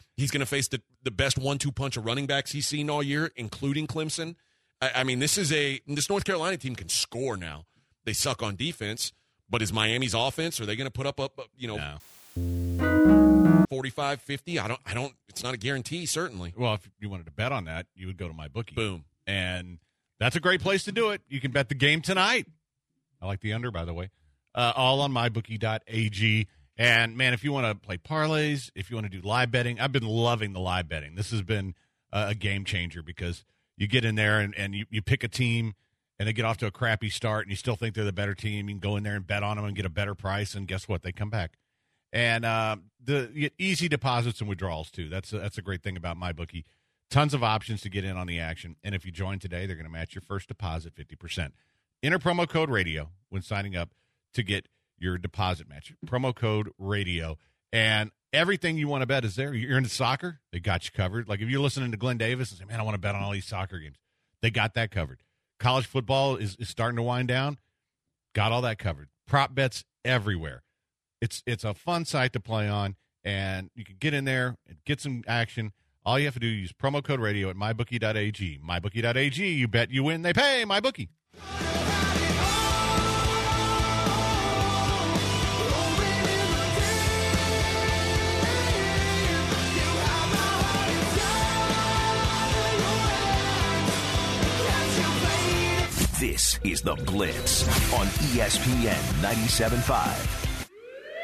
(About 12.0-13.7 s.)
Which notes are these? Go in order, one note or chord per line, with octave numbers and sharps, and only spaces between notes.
F2
C4 D#4 B4
C#2 F#3 G#3
E2 E3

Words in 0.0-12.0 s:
He's going to face the, the best one-two punch of running backs he's seen all year, including Clemson. I, I mean, this is a this North Carolina team can score now. They suck on defense, but is Miami's offense? Are they going to put up up up, you know No.